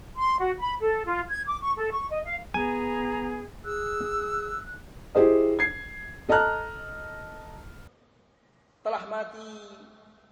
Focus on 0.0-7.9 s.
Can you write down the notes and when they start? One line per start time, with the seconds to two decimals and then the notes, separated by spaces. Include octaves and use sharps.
0.16 C6
0.39 F#4
0.58 B5
0.80 A4
1.05 F4
1.29 G#6
1.46 D6
1.61 C#6
1.77 A4
1.92 C#6
2.10 D#5
2.25 F5
2.54 B3 G#4 G#5 A#5
3.65 G#4 E6 F#6
5.15 E4 G4 G#4 C5 D#5
5.59 G#6 C7
6.29 A4 D#5 A5 A#5 F6 F#6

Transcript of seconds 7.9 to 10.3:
Telah mati